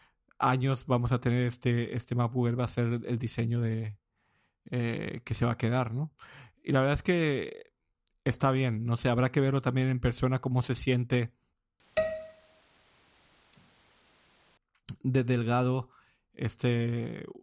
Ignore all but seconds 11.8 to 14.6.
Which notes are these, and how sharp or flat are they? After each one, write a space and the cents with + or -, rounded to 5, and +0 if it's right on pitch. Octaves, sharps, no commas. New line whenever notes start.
D#5 +35